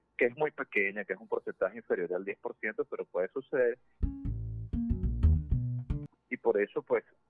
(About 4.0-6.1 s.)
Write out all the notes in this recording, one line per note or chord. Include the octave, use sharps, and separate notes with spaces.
C#4
A1
A#3
F#2
A#1
D#2
D3
B2
D3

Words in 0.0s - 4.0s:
que es muy pequeña, que es un porcentaje inferior al 10%, pero puede suceder